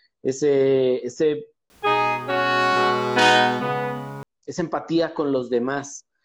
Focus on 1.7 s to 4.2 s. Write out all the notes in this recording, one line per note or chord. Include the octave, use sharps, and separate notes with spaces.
B2 G#3 D#4 G#4
C#4 F#4
B2 G#3
B3 D#4
C#3 G#3 B3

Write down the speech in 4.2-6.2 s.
esa empatía con los demás,